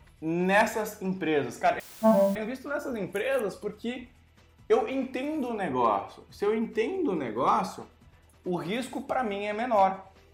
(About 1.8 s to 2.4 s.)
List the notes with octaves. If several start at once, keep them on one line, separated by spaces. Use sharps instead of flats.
A3
G3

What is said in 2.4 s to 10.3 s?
eu invisto nessas empresas porque eu entendo o negócio. Se eu entendo o negócio, o risco para mim é menor.